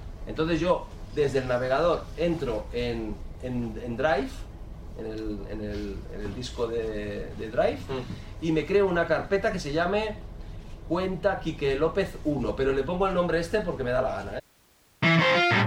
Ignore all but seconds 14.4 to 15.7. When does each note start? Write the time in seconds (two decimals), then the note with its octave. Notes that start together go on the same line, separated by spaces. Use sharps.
15.04 E3
15.19 D#3 C5
15.35 F4
15.51 A2 G3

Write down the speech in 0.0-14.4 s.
Entonces yo desde el navegador entro en, en- en Drive, en el, en el- en el disco de, de Drive, y me creo una carpeta que se llame cuenta Quique López 1, pero le pongo el nombre este porque me da la gana,